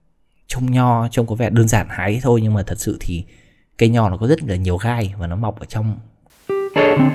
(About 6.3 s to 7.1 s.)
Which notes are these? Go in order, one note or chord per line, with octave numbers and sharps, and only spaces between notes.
G4
D4 G#4 A4 C#5 D#5
D3 C4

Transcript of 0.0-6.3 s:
trông nho trông có vẻ đơn giản hái thôi nhưng mà thật sự thì cây nho nó có rất là nhiều gai và nó mọc ở trong